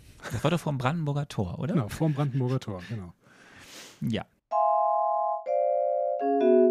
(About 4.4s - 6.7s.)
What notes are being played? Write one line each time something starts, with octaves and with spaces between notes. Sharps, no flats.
E5 F5 G#5 C6
C5 D5 F5
C#4 G#4 F5
B3 F#4 G#4 E5